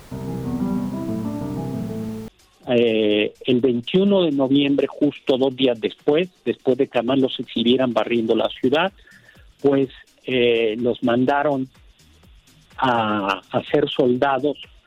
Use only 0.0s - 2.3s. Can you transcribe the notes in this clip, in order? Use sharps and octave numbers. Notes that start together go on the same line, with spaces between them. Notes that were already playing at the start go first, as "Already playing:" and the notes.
C2
E3
E2
G3
C3
E4
A2
D4
C2
E3
A2
A3